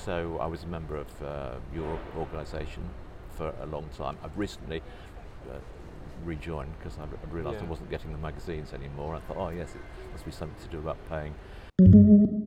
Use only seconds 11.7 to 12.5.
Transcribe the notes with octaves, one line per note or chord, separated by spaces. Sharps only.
F#3
G2
G#3